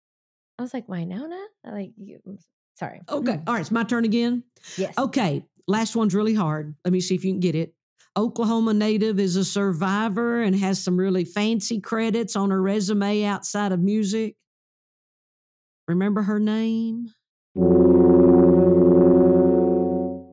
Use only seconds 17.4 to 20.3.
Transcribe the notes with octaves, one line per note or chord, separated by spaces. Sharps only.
F2 F#3